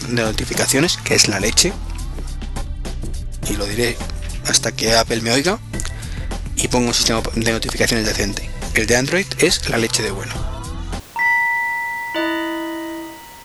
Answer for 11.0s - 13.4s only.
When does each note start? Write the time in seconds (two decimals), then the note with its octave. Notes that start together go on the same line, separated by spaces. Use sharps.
11.16 A#5 B6
12.15 E4 D#5 F#7